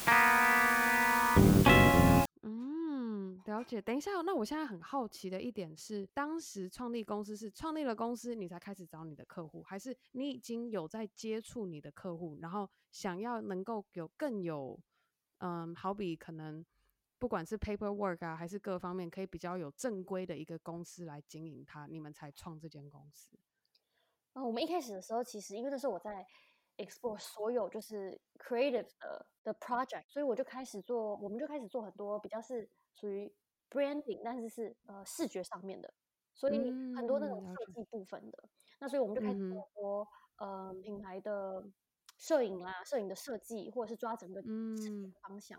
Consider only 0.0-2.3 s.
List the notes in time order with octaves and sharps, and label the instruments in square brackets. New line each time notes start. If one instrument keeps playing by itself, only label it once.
[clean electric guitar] A#3 B3
[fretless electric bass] D#1 A1 G2
[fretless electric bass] F#1 G2 B2 [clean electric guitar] C#4 F4 E5
[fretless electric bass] D#1 F2